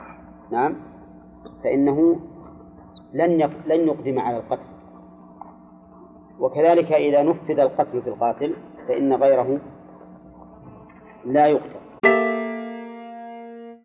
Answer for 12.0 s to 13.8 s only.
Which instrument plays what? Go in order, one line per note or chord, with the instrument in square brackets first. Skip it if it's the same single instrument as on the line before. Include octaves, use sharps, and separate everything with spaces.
[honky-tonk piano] A#3 B6 [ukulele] G4 A4 E5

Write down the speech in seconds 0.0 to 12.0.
نعم فإنه لن لن يقدم على القتل. وكذلك إذا نفذ القتل في القاتل فإن غيره لا يقتل